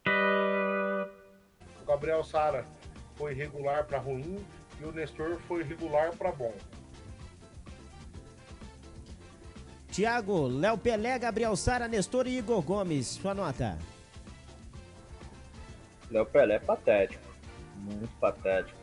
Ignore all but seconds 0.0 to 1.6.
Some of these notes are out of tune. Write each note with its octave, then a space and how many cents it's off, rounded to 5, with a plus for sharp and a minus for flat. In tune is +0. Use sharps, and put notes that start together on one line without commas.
G3 +0 B4 +0 D#5 +0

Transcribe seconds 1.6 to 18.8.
O Gabriel Sara foi regular para ruim e o Nestor foi regular para bom. Thiago, Léo Pelé, Gabriel Sara, Nestor e Igor Gomes. Sua nota. Léo Pelé é patético, muito patético.